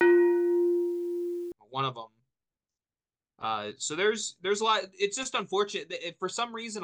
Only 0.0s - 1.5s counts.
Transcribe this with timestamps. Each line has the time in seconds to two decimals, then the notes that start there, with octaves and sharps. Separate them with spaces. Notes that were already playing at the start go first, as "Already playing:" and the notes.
0.01 F4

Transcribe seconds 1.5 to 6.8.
One of them. Uh, so there's there's a lot. It's just unfortunate that for some reason